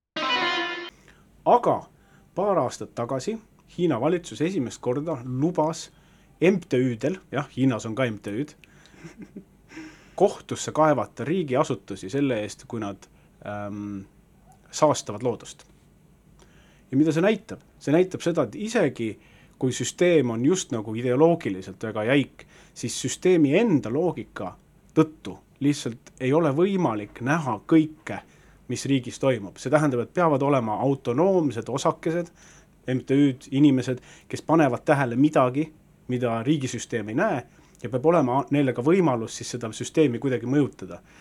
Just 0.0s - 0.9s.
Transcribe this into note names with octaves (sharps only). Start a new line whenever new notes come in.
D#4
C4
B4
F#4
F4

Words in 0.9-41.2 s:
aga paar aastat tagasi Hiina valitsus esimest korda lubas MTÜ-del, jah, Hiinas on ka MTÜ-d kohtusse kaevata riigiasutusi selle eest, kui nad ähm, saastavad loodust. ja mida see näitab? see näitab seda, et isegi kui süsteem on just nagu ideoloogiliselt väga jäik, siis süsteemi enda loogika tõttu lihtsalt ei ole võimalik näha kõike, mis riigis toimub, see tähendab, et peavad olema autonoomsed osakesed, MTÜ-d, inimesed, kes panevad tähele midagi, mida riigisüsteem ei näe ja peab olema neile ka võimalus siis seda süsteemi kuidagi mõjutada.